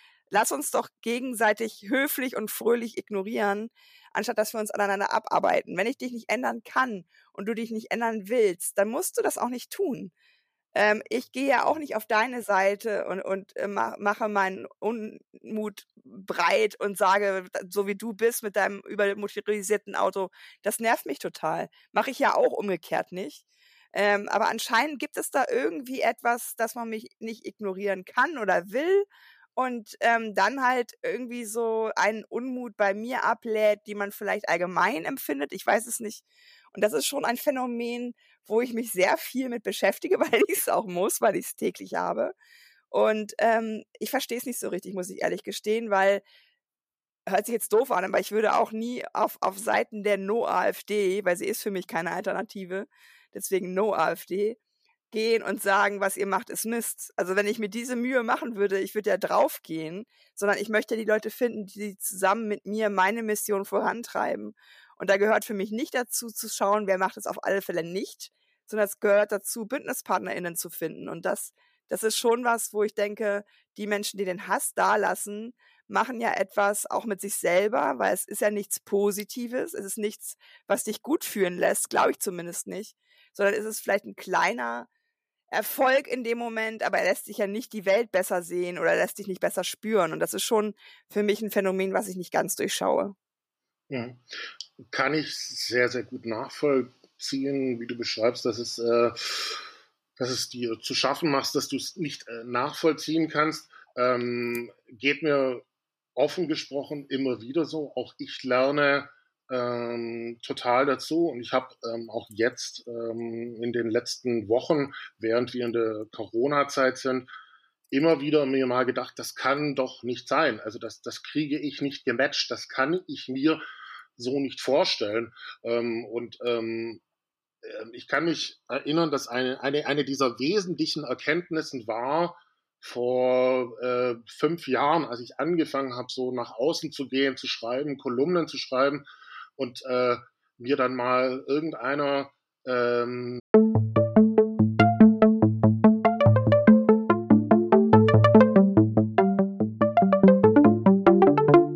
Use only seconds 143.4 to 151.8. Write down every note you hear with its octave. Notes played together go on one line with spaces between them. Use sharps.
A3 A4
A2
A2 D5
A3
A3
A2
A2 F5
A3
A3
A2
A2
A3
A3 F5
D5
A2
C5
A2
D5
A3 C5
A3 A4
A2 F4
A2 D4
A3 F4
A3 G4
A2 A4
D5
A2
D5
A3
C5
G3
A2
A2
G3 F5
G3
A2
A2 D5
F5
G3
D5
G3 C5
A2 A4
D4
A2 F4
G3
G3 F4
D3 G4
A4
D3
F4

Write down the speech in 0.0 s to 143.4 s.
Lass uns doch gegenseitig höflich und fröhlich ignorieren, anstatt dass wir uns aneinander abarbeiten. Wenn ich dich nicht ändern kann und du dich nicht ändern willst, dann musst du das auch nicht tun. Ähm, ich gehe ja auch nicht auf deine Seite und, und äh, mache meinen Unmut breit und sage, so wie du bist mit deinem übermotorisierten Auto, das nervt mich total. Mache ich ja auch umgekehrt nicht. Ähm, aber anscheinend gibt es da irgendwie etwas, das man mich nicht ignorieren kann oder will und ähm, dann halt irgendwie so einen Unmut bei mir ablädt, die man vielleicht allgemein empfindet. Ich weiß es nicht. Und das ist schon ein Phänomen, wo ich mich sehr viel mit beschäftige, weil ich es auch muss, weil ich es täglich habe. Und ähm, ich verstehe es nicht so richtig, muss ich ehrlich gestehen, weil hört sich jetzt doof an, aber ich würde auch nie auf, auf Seiten der No-AfD, weil sie ist für mich keine Alternative, deswegen No-AfD, gehen und sagen, was ihr macht, ist Mist. Also wenn ich mir diese Mühe machen würde, ich würde ja draufgehen, sondern ich möchte die Leute finden, die zusammen mit mir meine Mission vorantreiben. Und da gehört für mich nicht dazu zu schauen, wer macht es auf alle Fälle nicht, sondern es gehört dazu, BündnispartnerInnen zu finden. Und das, das ist schon was, wo ich denke, die Menschen, die den Hass dalassen, machen ja etwas auch mit sich selber, weil es ist ja nichts Positives, es ist nichts, was dich gut fühlen lässt, glaube ich zumindest nicht, sondern es ist vielleicht ein kleiner Erfolg in dem Moment, aber er lässt sich ja nicht die Welt besser sehen oder lässt sich nicht besser spüren. Und das ist schon für mich ein Phänomen, was ich nicht ganz durchschaue. Ja. Kann ich sehr, sehr gut nachvollziehen, wie du beschreibst, dass es, äh, dass es dir zu schaffen machst, dass du es nicht äh, nachvollziehen kannst. Ähm, geht mir offen gesprochen immer wieder so. Auch ich lerne ähm, total dazu und ich habe ähm, auch jetzt ähm, in den letzten Wochen, während wir in der Corona-Zeit sind, immer wieder mir mal gedacht, das kann doch nicht sein. Also das, das kriege ich nicht gematcht, das kann ich mir so nicht vorstellen. Ähm, und ähm, äh, ich kann mich erinnern, dass eine, eine, eine dieser wesentlichen Erkenntnissen war, vor äh, fünf Jahren, als ich angefangen habe, so nach außen zu gehen, zu schreiben, Kolumnen zu schreiben und äh, mir dann mal irgendeiner ähm,